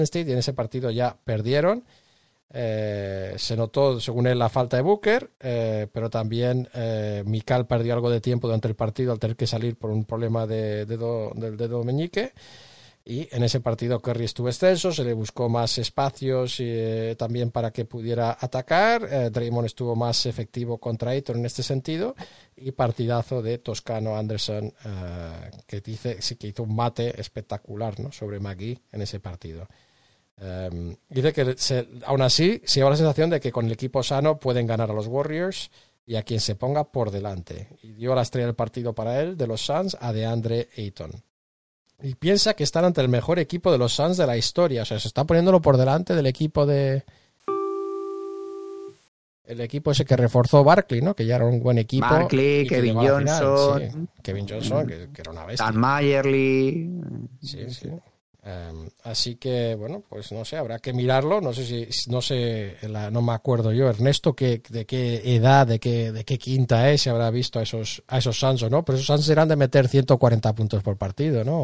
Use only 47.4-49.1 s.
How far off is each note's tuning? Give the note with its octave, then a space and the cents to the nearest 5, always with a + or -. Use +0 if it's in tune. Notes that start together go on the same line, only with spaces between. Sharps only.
E4 +35 G4 +0 D6 +0